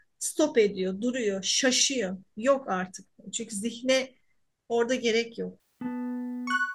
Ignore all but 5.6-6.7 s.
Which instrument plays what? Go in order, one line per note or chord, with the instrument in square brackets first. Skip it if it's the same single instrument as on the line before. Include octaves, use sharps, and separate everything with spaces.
[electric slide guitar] B3 A5
[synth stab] C#6 F#6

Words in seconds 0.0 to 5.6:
stop ediyor, duruyor, şaşıyor. Yok artık. Çünkü zihne orada gerek yok.